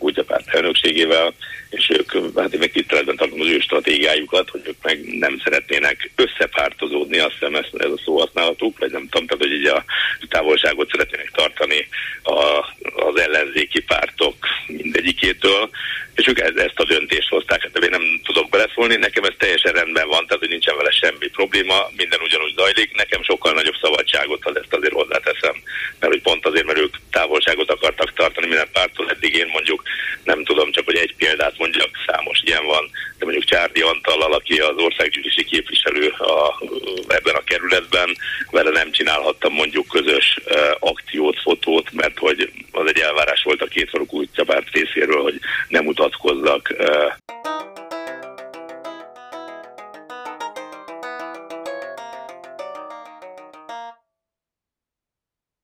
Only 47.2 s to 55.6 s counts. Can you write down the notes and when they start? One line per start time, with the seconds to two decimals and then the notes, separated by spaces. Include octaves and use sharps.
47.29 A#3
47.44 E3 D#4
47.60 G3
47.76 E3
47.91 E3 E4
48.07 C3
48.23 G3
48.38 C3
48.54 E3
48.69 C3
48.84 G#3 E4
49.00 B2
49.16 B3
49.32 B2 E4
49.48 G#3
49.63 B2
49.78 G#3
49.94 D#3
50.10 B3
50.25 D#3 A4
50.40 G#3 A#4
50.56 D#3 C5
50.72 G3
50.88 E3
51.03 B3
51.19 E3
51.34 G3
51.50 E3
51.66 F3 C#5
51.82 C3
51.97 A#3
52.13 C3
52.29 F3
52.44 C3
52.59 F#3 D5
52.75 D#3
52.90 A#3
53.05 D#3
53.22 F#3
53.38 D#3
53.53 D#3
53.69 A#3